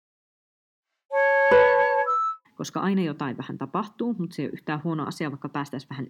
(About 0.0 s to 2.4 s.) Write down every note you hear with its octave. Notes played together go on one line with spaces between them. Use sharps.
C#5 A5
B4
E6